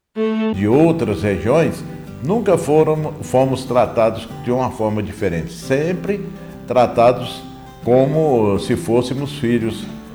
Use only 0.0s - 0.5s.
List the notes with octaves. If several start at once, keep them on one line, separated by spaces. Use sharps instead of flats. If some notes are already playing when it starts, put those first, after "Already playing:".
A3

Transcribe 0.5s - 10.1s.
de outras regiões, nunca foram, fomos tratados de uma forma diferente. Sempre tratados como se fôssemos filhos